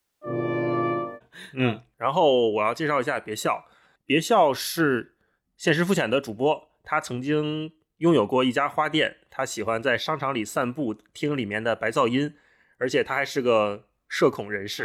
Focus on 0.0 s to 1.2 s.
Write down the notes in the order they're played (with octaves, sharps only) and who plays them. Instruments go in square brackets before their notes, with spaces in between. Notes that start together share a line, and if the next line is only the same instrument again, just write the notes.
[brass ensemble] G#1 B2 D#3 D4 F4 D5